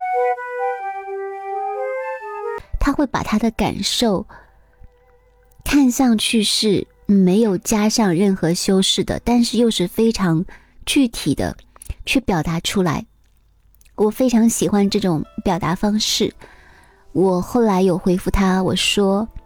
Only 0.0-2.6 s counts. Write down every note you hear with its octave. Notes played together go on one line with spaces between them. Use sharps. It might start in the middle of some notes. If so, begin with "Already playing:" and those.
Already playing: F#5
B4
B4
G5
G4
G4
G5
G#4
C5
A5
G#4
A#4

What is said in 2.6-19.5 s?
他会把他的感受看上去是没有加上任何修饰的，但是又是非常具体的。去表达出来，我非常喜欢这种表达方式。我后来有回复他，我说